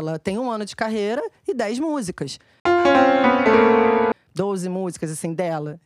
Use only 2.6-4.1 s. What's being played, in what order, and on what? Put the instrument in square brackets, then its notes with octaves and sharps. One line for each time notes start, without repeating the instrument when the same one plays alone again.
[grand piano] F4
C#4
C4
B3
A3
A#3